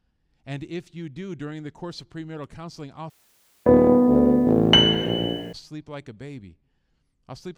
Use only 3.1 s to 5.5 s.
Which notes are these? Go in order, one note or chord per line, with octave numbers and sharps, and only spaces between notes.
D#1 B3
D2
A1
F#7
A#1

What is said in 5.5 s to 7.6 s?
sleep like a baby. I'll sleep